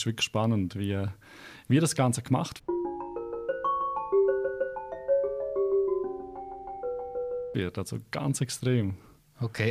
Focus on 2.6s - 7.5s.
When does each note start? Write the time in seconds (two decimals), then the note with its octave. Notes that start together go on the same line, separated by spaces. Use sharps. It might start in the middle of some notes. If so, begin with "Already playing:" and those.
2.68 F4
2.85 D4
3.00 A#5
3.16 A#4
3.33 A#4
3.49 C5
3.64 C#6
3.81 C#6
3.96 A5
4.12 G4
4.28 C5
4.44 C5
4.61 C5
4.76 A5
4.92 E5
5.08 C#5
5.24 G#4
5.40 D#5
5.56 G4
5.72 G4
5.88 F#4
6.04 C#4
6.20 C#4
6.36 G5
6.52 G5
6.67 G5
6.83 B4
6.99 G5
7.15 B4
7.31 B4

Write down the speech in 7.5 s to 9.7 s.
wird, also ganz extrem. Okay,